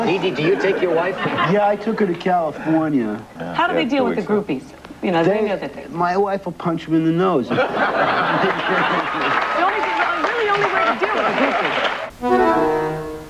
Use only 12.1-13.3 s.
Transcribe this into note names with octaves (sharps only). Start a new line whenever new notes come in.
B3
F#4
A3
E4
D#3